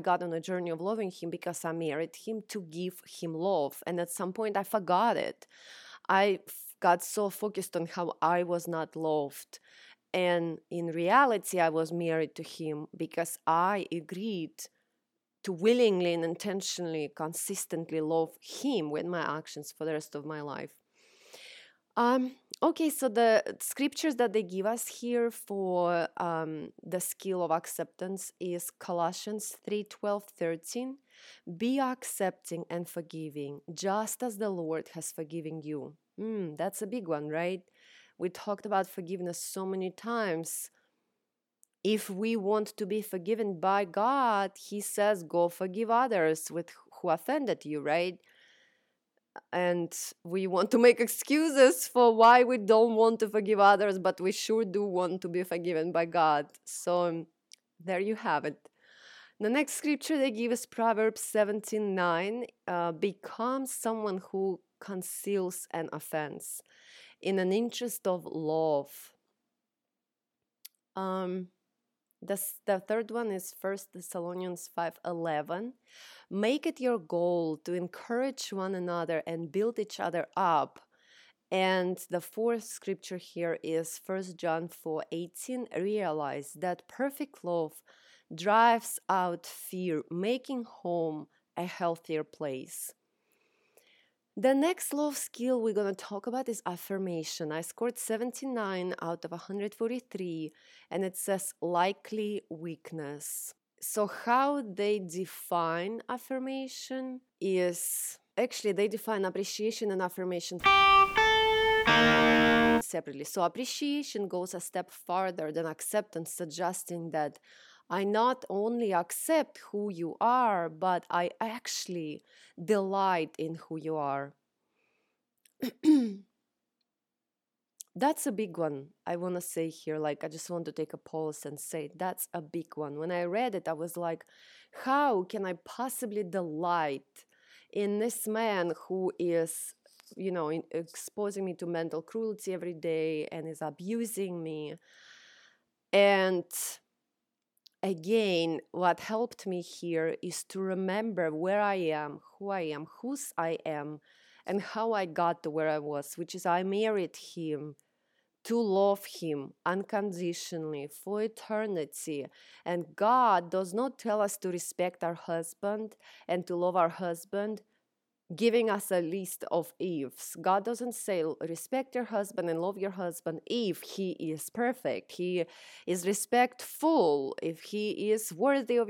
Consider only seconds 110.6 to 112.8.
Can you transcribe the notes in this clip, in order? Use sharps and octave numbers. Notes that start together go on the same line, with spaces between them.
G4
A4
A#3 D#4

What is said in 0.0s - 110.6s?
got on a journey of loving him because I married him to give him love. And at some point, I forgot it. I got so focused on how I was not loved. And in reality, I was married to him because I agreed to willingly and intentionally, consistently love him with my actions for the rest of my life. Um, okay, so the scriptures that they give us here for um, the skill of acceptance is Colossians 3 12, 13. Be accepting and forgiving, just as the Lord has forgiven you. Mm, that's a big one, right? We talked about forgiveness so many times. If we want to be forgiven by God, He says, go forgive others with who offended you, right? and we want to make excuses for why we don't want to forgive others, but we sure do want to be forgiven by God. So there you have it. The next scripture they give is Proverbs 17 9. Uh, become someone who conceals an offense in an interest of love. Um, the, the third one is First Thessalonians 5:11. Make it your goal to encourage one another and build each other up. And the fourth scripture here is First John 4:18. Realize that perfect love drives out fear, making home a healthier place. The next love skill we're going to talk about is affirmation. I scored 79 out of 143, and it says likely weakness. So, how they define affirmation is actually they define appreciation and affirmation